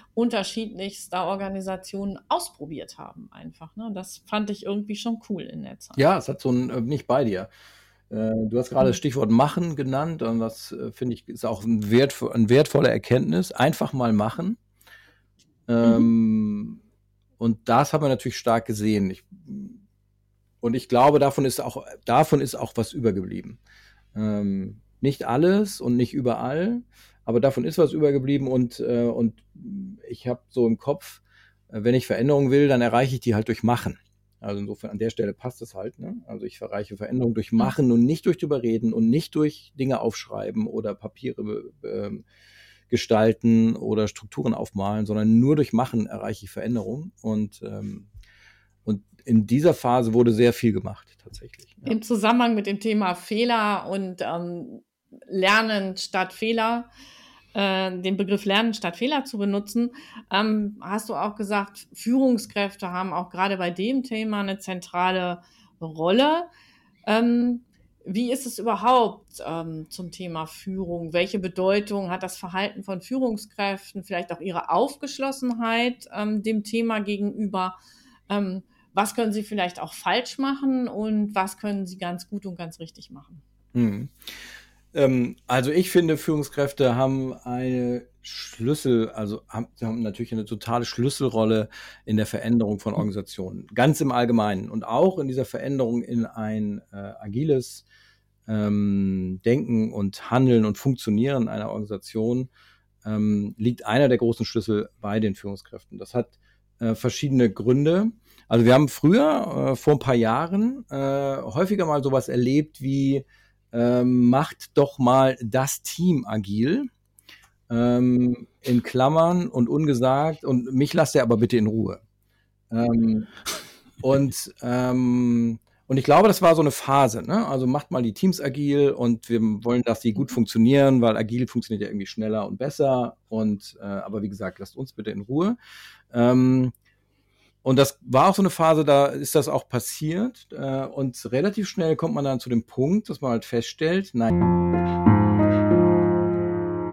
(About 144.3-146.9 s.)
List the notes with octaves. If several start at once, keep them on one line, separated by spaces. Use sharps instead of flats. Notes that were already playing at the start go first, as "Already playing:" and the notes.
Already playing: F2
F2
F4
G#2
D#4
F3